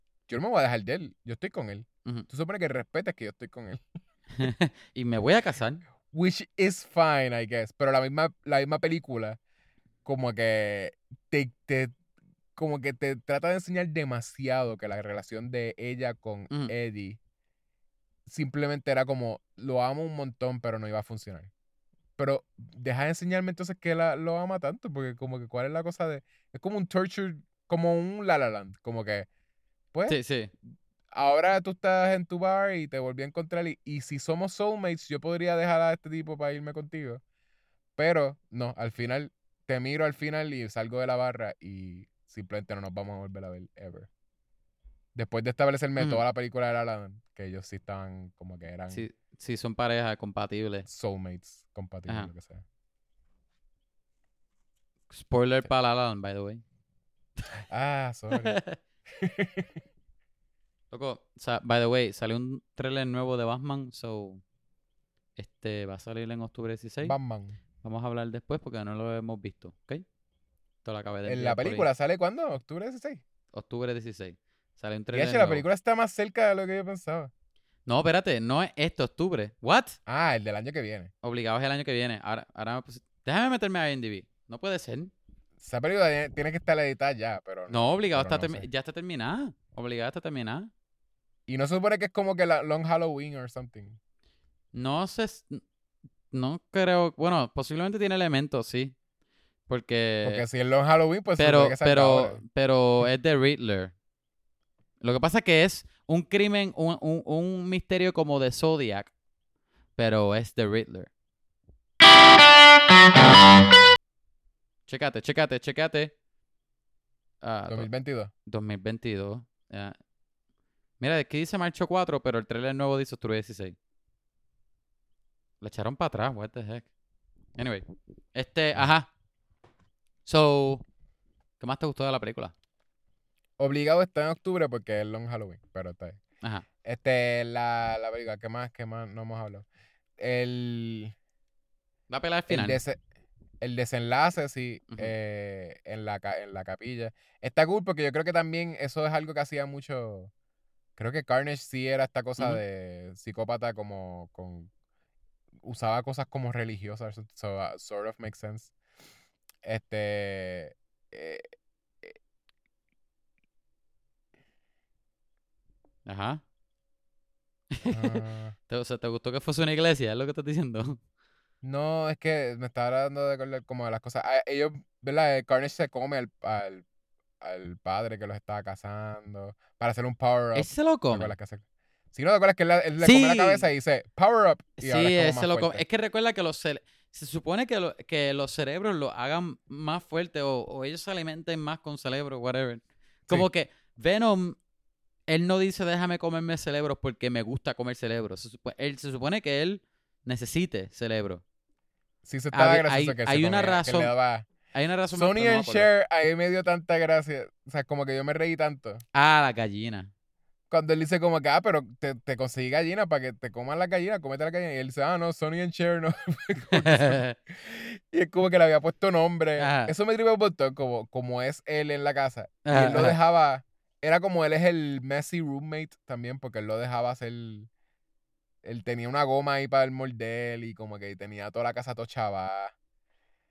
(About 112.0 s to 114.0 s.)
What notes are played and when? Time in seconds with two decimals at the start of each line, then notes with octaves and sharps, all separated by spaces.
112.02 E4 G4
112.39 D4
112.90 F#3
113.16 D2 C3
113.32 G2 B5
113.72 B4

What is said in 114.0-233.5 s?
Chécate, chécate, chécate. Ah, do- 2022. 2022. ya. Mira, aquí dice marcho 4, pero el trailer nuevo dice octubre 16. Le echaron para atrás, what the heck. Anyway, este, ajá. So, ¿qué más te gustó de la película? Obligado está en octubre porque es Long Halloween, pero está ahí. Ajá. Este, la, la película, ¿qué más? ¿Qué más no hemos hablado? El, La pelea al el, final. dese- el desenlace, sí, eh, en, la, ca- en la capilla. Está cool porque yo creo que también eso es algo que hacía mucho. Creo que Carnage sí era esta cosa de psicópata como con. Usaba cosas como religiosas, so, uh, sort of makes sense. Este. eh, Ajá. ah, Te- o sea, ¿te gustó que fuese una iglesia? ¿Es lo que estás diciendo? no, es que me estaba dando de acordar como de las cosas. Ah, ellos, ¿verdad? Eh, Carnage se come al, al, al padre que los estaba cazando para hacer un power up. Ese se lo ¿Te come. Si no te acuerdas que él, él le Sí. come la cabeza y dice power up. Y Sí, es más lo que recuerda que los se supone que, lo- que los cerebros lo hagan más fuerte o, o ellos se alimenten más con cerebro, whatever. Como que Venom, él no dice déjame comerme cerebros porque me gusta comer cerebros. Se, supo- él, se supone que él necesite cerebro. Sí, se estaba Había- gracioso hay- que hay se una comía, que le razón- daba- Hay una razón Sony and. Cher, ahí me dio tanta gracia. O sea, como que yo me reí tanto. Ah, la gallina. Cuando él dice como que, ah, pero te, te conseguí gallina para que te coman la gallina, comete la gallina. Y él dice, ah, no, Sony and Cher no. y es como que le había puesto nombre. Ajá. Eso me tripe un montón, como, como es él en la casa. Y él lo ajá. dejaba, era como él es el messy roommate también, porque él lo dejaba hacer... Él tenía una goma ahí para el morder y como que tenía toda la casa tochaba.